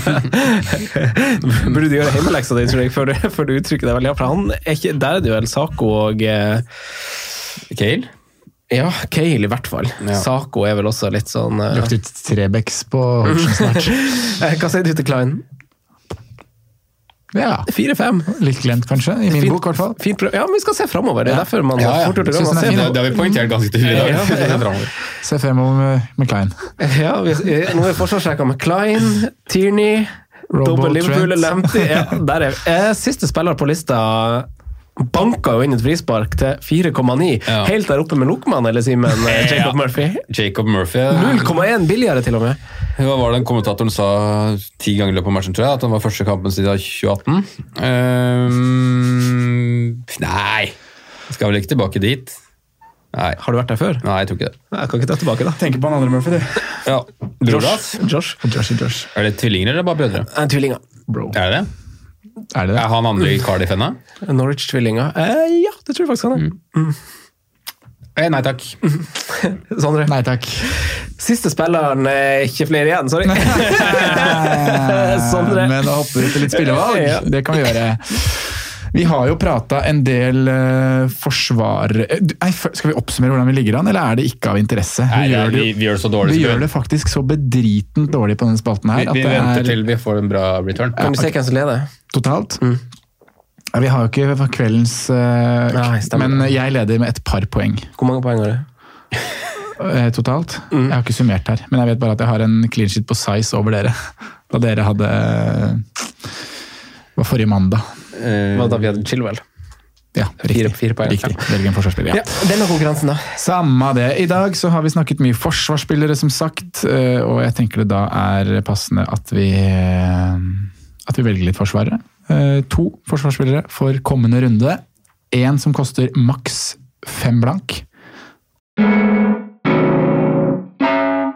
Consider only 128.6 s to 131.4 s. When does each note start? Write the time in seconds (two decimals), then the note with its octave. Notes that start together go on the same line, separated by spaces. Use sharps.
128.78 G#3 A3 B3
129.65 C3 D#3 F#3 A3 B3 C#4
130.81 C#4 E5 A#5